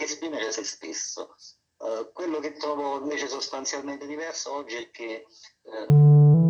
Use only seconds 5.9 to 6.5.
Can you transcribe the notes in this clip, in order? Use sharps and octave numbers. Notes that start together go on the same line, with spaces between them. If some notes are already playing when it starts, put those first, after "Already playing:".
Already playing: D3
E3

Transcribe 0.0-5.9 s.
esprimere se stesso. Uh, quello che trovo invece sostanzialmente diverso oggi è che uh,